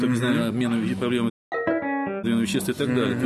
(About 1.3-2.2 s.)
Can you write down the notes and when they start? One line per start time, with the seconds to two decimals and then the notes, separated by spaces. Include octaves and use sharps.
1.52 A#4 E5 F5
1.67 E4 B4 D5
1.82 C#4
2.07 G3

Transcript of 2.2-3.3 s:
обмена веществ и так далее. То